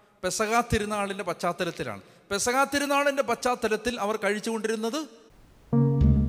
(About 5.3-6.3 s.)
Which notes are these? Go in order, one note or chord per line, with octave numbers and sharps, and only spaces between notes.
C#3 A#3
D2 C3 G#3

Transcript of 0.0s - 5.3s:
പെസകാ തിരുനാളിന്റെ പശ്ചാത്തലത്തിലാണ്. പെസകാ തിരുനാളിന്റെ പശ്ചാത്തലത്തിൽ അവർ കഴിച്ചുകൊണ്ടിരുന്നത്